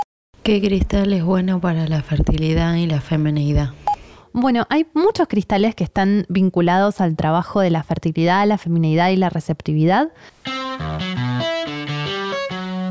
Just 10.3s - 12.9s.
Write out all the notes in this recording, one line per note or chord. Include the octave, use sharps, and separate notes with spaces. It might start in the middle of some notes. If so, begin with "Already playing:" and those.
C4
D#2
F#3
B2
E4
D3
D3
G3
C#5
F#3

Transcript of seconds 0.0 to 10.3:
¿Qué cristal es bueno para la fertilidad y la feminidad? Bueno, hay muchos cristales que están vinculados al trabajo de la fertilidad, la feminidad y la receptividad,